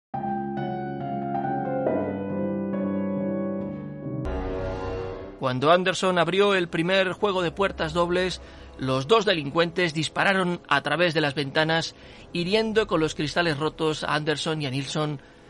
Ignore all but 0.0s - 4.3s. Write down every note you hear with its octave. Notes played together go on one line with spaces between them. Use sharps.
C#2 G5
C#3 F#3 F#5
C#2 F5
F5
G5
C#3 F#3 F#5
C5
G2 B4
E3 G3 C5
G2 C#5
E3 G3
D2
C3 D#3 G3